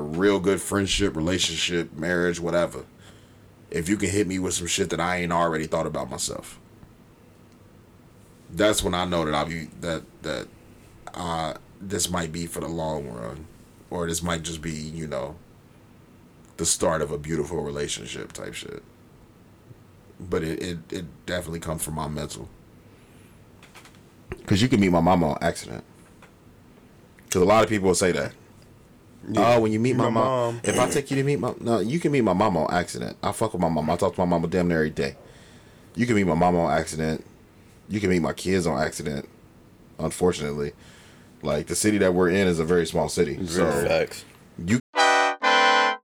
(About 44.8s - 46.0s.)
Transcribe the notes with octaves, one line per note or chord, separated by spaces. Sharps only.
D4 F#4 B4 D#5 E5 G5
A3 C4 D4 B4 G5 C6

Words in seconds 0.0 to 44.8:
real good friendship, relationship, marriage, whatever. If you can hit me with some shit that I ain't already thought about myself that's when I know that I'll be that that uh this might be for the long run. Or this might just be, you know, the start of a beautiful relationship type shit. But it, it, it definitely comes from my mental. Cause you can meet my mama on accident. Cause a lot of people will say that. Oh, when you meet my, My mom, mom. if I take you to meet my no, you can meet my mama on accident. I fuck with my mom. I talk to my mama damn near every day. You can meet my mama on accident. You can meet my kids on accident. Unfortunately, like the city that we're in is a very small city, so Facts. You